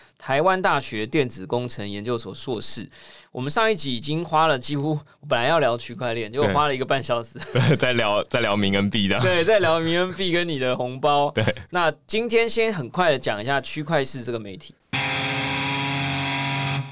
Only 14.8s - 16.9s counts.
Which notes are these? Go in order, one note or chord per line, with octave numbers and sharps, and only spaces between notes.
C#3 C4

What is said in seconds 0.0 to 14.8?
台湾大学电子工程研究所硕士。我们上一集已经花了几乎，本来要聊区块链，结果花了一个半小时。在聊在聊明恩币的，对，在聊明恩币跟你的红包。对，那今天先很快的讲一下区块市这个媒体。